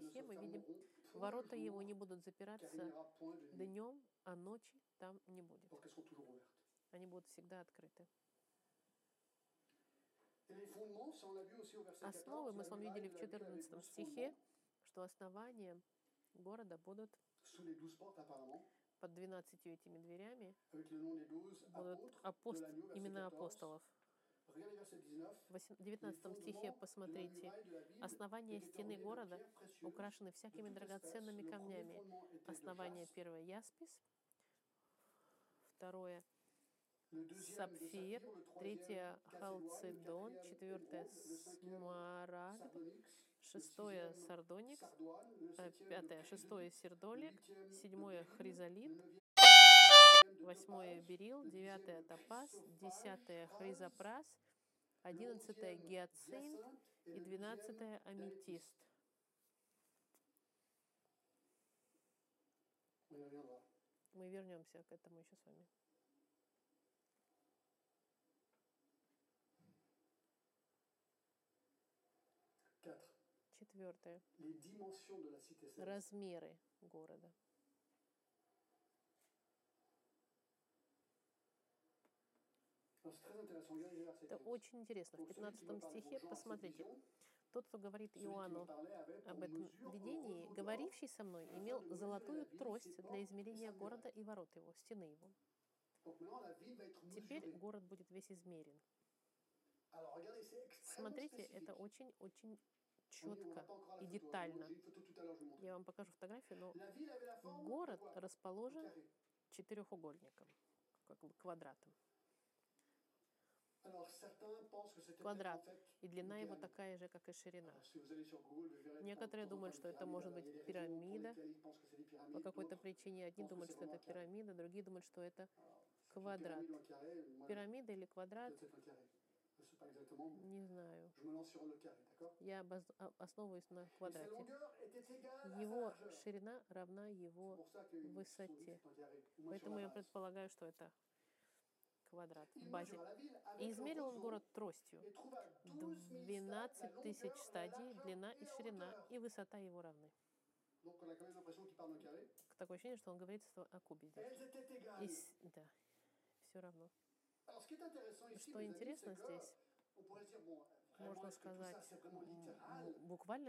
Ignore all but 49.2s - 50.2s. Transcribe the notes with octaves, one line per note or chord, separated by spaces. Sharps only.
F#5 G5
D5